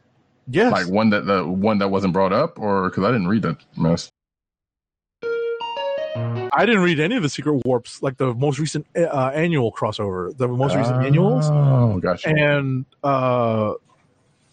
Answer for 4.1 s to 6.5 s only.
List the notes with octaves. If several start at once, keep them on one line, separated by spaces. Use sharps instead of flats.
A#4
A#5
C#5
D#5
A#2
F#4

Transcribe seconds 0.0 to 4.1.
Yes, Like one that the one that wasn't brought up, or because I didn't read that mess.